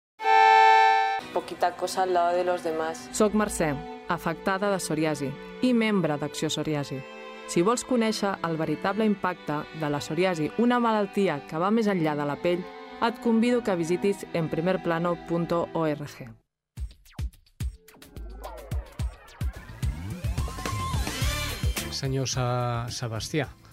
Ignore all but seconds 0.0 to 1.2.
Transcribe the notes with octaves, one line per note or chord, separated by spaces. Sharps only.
A4 G5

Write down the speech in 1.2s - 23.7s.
poquita cosa al lado de los demás. Soc Mercè, afectada de psoriasi i membre d'Acció Psoriasi. Si vols conèixer el veritable impacte de la psoriasi, una malaltia que va més enllà de la pell, et convido que visitis enprimerplano.org. Senyor Sa Sebastià,